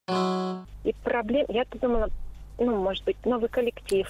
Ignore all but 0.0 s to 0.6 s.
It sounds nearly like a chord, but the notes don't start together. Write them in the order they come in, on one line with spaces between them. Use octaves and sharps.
F#3 G#3 E4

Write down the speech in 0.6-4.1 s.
и проблем... Я-то думала, ну, может быть, новый коллектив.